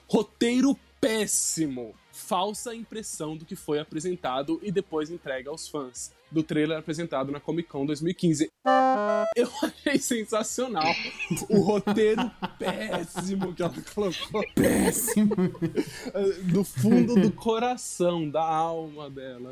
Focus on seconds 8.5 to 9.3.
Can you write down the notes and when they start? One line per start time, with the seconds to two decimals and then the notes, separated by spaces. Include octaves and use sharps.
8.66 C4 D5
8.95 G#3
9.08 E5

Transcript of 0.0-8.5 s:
Roteiro péssimo falsa impressão do que foi apresentado e depois entregue aos fãs. Do trailer apresentado na Comic Con 2015.